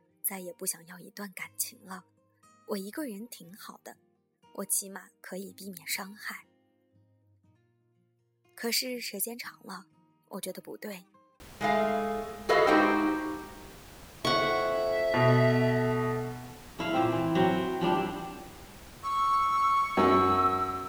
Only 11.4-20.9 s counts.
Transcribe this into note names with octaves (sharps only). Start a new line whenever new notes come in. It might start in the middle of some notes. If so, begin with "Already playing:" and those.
G#3 A3 F5
F#4 G#4 A4 B4 D#5 F5
G#3 D#4 F#4 G4 C5 G5
F2 E5 F#5 C#6
B2 A4
A3 E4 F5
A#2 C4
E3
F#3 C4
F3 G3 D4 E4
C#6 E6
F#2 E6